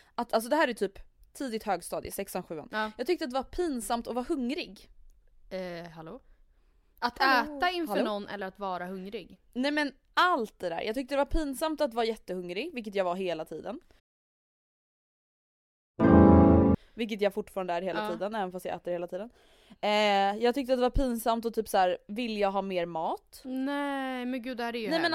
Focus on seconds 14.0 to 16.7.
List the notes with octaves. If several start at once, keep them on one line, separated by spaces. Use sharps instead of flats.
F1 E2 A2 E3 G3 C#4 C5